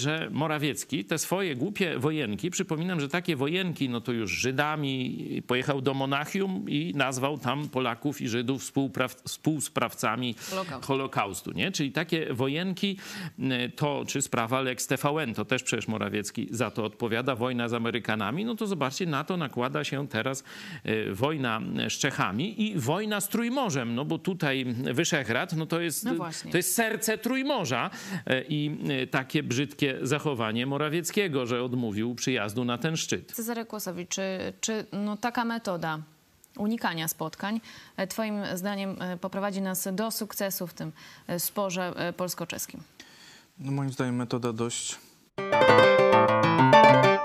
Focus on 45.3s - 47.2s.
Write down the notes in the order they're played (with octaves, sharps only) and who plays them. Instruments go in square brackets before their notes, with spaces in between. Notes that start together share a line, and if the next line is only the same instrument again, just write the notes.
[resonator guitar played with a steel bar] G3
A2 D5
C5
A2 B4
G3 C5
G3
A2
A2
E3
C3
A3 D5
D5
C3
C5
G3 D5